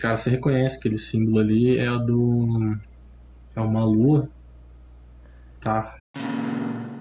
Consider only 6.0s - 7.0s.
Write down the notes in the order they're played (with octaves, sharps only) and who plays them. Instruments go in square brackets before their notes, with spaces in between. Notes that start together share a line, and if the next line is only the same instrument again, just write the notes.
[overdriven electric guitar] A#2 C#3